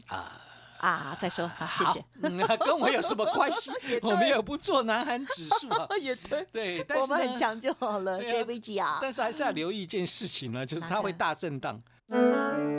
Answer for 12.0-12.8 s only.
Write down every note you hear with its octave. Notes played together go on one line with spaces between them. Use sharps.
A3 B3
C#4
D3 D4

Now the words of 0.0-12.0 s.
啊啊！再说，好，谢谢。跟我有什么关系？我们也不做南韩指数啊。也对，对，我们很强就好了。对不起啊。但是还是要留意一件事情呢，就是它会大震荡。